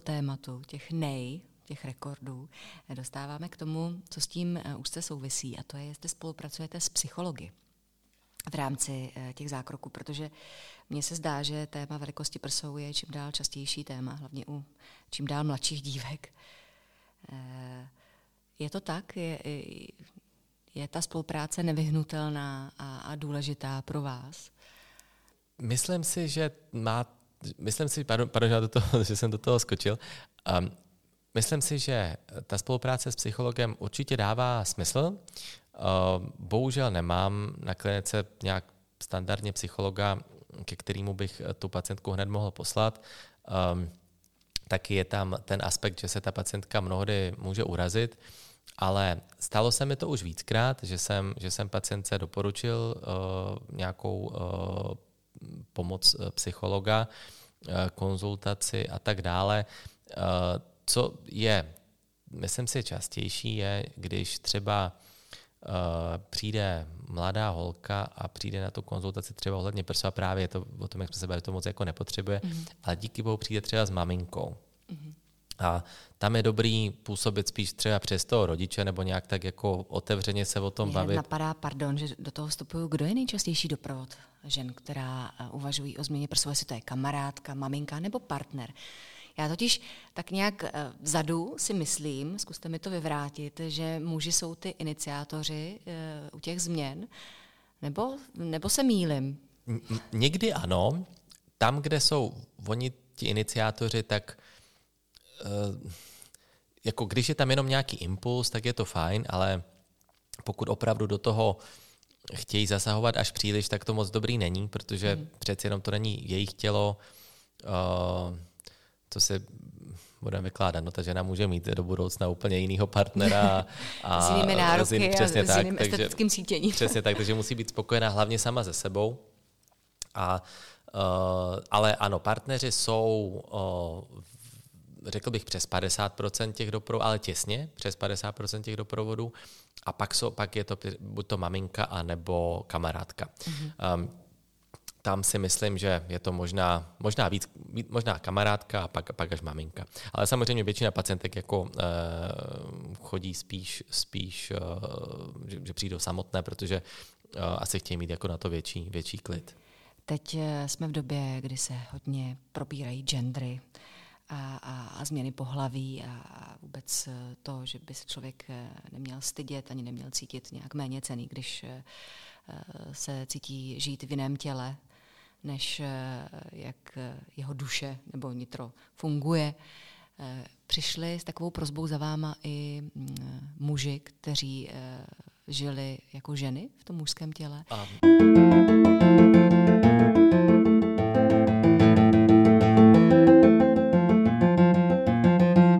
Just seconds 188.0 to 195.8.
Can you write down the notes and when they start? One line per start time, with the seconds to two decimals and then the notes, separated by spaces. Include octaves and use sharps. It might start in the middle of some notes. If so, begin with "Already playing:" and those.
188.03 E4
188.19 A3
188.35 F3
188.51 E4
188.68 A3
188.85 E4
189.00 F3
189.18 A3
189.34 F3
189.51 F3
189.67 A3
189.83 A#2
189.99 A3
190.15 E4
190.31 F3
190.48 A3
190.65 A3
190.82 A3
190.98 A2
191.14 C4
191.30 A2
191.47 A2
191.63 E3
191.79 A2
191.96 A2
192.13 A2
192.29 A2
192.45 A3
192.61 A2
192.77 A3
192.94 E3
193.10 C4
193.27 C4
193.43 A3
193.60 C4
193.76 C4
193.93 F3
194.09 A3
194.25 A#2
194.41 F3
194.57 F3
194.74 F3
194.90 C4
195.07 A#2
195.24 F3
195.39 F3
195.56 F3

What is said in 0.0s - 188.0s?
tématu, těch nej, těch rekordů, dostáváme k tomu, co s tím úzce souvisí, a to je, jestli spolupracujete s psychologi v rámci těch zákroků, protože mně se zdá, že téma velikosti prsou je čím dál častější téma, hlavně u čím dál mladších dívek. Je to tak? Je, je ta spolupráce nevyhnutelná a, a důležitá pro vás? Myslím si, že má, myslím si, pardon, pardon že, do toho, že jsem do toho skočil, um, myslím si, že ta spolupráce s psychologem určitě dává smysl. Uh, bohužel nemám na klinice nějak standardně psychologa, ke kterému bych tu pacientku hned mohl poslat. Um, taky je tam ten aspekt, že se ta pacientka mnohdy může urazit, ale stalo se mi to už víckrát, že jsem, že jsem pacientce doporučil uh, nějakou uh, pomoc psychologa, konzultaci a tak dále. Co je, myslím si, častější, je, když třeba přijde mladá holka a přijde na tu konzultaci třeba ohledně prsu a právě je to o tom, jak jsme se bavili, to moc jako nepotřebuje, mm-hmm. ale díky bohu přijde třeba s maminkou. Mm-hmm. A tam je dobrý působit spíš třeba přes toho rodiče nebo nějak tak jako otevřeně se o tom Mě bavit. napadá, pardon, že do toho vstupuju, kdo je nejčastější doprovod žen, která uvažují o změně prsu, jestli to je kamarádka, maminka nebo partner. Já totiž tak nějak vzadu si myslím, zkuste mi to vyvrátit, že muži jsou ty iniciátoři u těch změn, nebo, nebo se mýlim? Někdy ano. Tam, kde jsou oni ti iniciátoři, tak jako když je tam jenom nějaký impuls, tak je to fajn, ale pokud opravdu do toho chtějí zasahovat až příliš, tak to moc dobrý není, protože mm. přeci jenom to není jejich tělo, uh, to se budeme vykládat. No ta žena může mít do budoucna úplně jinýho partnera. A, s jinými nároky s jiným, přesně a tak, s jiným takže, estetickým sítěním. Přesně tak, takže musí být spokojená hlavně sama ze sebou. A, uh, ale ano, partneři jsou uh, řekl bych přes 50% těch doprovodů, ale těsně přes 50% těch doprovodů. A pak, jsou, pak je to buď to maminka, anebo kamarádka. Mm-hmm. Um, tam si myslím, že je to možná, možná víc, možná kamarádka a pak, pak až maminka. Ale samozřejmě většina pacientek jako uh, chodí spíš, spíš uh, že, že přijdou samotné, protože uh, asi chtějí mít jako na to větší, větší klid. Teď jsme v době, kdy se hodně probírají gendry a, a, a změny pohlaví a, a vůbec to, že by se člověk neměl stydět ani neměl cítit nějak méně cený, když se cítí žít v jiném těle, než jak jeho duše nebo nitro funguje. Přišli s takovou prozbou za váma i muži, kteří žili jako ženy v tom mužském těle a...